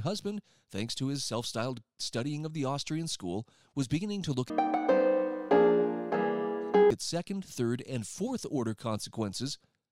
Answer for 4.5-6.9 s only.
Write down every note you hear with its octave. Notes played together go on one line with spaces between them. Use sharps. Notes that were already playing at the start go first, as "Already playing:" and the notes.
Already playing: G3 A#3 D#4
G5
F#5
G3 B3 D#4 C5
F3 A#3 D4 G#4
E3 G3 A#3 G#4
G3 G#4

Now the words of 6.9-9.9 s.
at second, third, and fourth order consequences